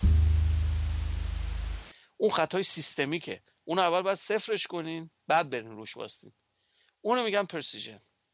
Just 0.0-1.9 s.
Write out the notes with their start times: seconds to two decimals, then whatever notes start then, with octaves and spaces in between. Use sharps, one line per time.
0.03 G#1 D#2